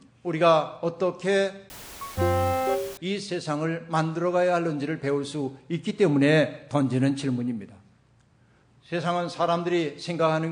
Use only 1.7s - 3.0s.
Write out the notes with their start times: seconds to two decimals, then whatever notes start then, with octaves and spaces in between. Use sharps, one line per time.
2.01 C#6
2.17 F#2 C4 F4
2.67 G4 C#5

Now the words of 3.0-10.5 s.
이 세상을 만들어 가야 하는지를 배울 수 있기 때문에 던지는 질문입니다. 세상은 사람들이 생각하는